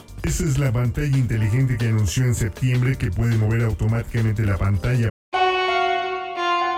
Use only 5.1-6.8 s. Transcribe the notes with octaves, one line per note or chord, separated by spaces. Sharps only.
F#4 F#5
F5
F4
F#5